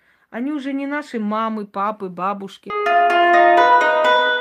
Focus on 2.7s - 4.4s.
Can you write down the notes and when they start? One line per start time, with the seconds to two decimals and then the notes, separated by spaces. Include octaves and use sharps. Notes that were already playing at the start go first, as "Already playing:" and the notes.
Already playing: G#4
2.86 F4
3.10 F4
3.33 D#4
3.57 B4
3.81 D#4
4.04 B4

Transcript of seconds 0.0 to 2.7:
Они уже не наши мамы, папы, бабушки.